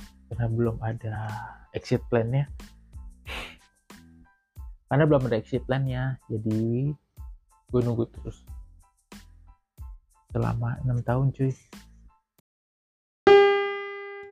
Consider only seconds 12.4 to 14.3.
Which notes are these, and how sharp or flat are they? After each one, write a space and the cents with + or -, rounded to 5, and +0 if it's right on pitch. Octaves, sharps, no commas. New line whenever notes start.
G4 +40